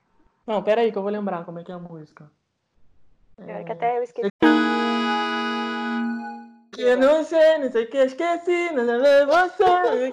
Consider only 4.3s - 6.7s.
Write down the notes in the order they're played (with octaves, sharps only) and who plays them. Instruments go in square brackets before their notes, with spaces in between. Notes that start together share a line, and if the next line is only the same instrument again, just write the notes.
[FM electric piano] A#3 G#5 F#6 [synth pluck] D#4 [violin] E4 G#4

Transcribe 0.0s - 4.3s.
Não, pera aí que eu vou lembrar como é que é a música. Pior que até eu esqueci.